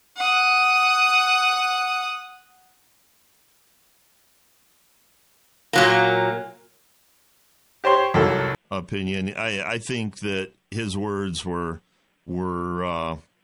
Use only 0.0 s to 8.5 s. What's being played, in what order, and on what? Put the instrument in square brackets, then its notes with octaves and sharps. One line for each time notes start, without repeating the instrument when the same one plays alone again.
[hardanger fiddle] F#5 D#6
[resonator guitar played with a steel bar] A#2 F#3 A#3
[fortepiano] G4 C5 C#5 C6 C#6
C2 F2 G#2 F#3 A#3 A4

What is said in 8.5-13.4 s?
opinion, I, I think that his words were were uh,